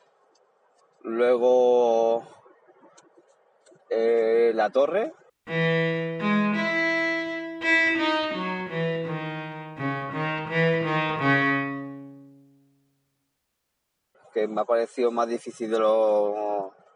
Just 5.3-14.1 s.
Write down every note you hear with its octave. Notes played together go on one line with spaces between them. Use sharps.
E3
G#3
E4
E4
D#4
F#3
E3
D#3
C#3
D#3
E3
D#3
C#3